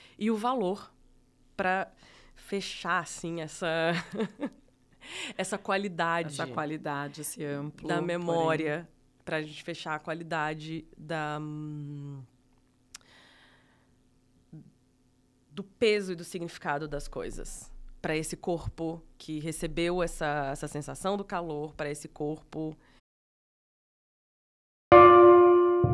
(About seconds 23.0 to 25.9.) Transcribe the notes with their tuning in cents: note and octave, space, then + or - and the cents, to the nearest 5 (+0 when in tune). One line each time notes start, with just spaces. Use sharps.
F4 +15 D5 +0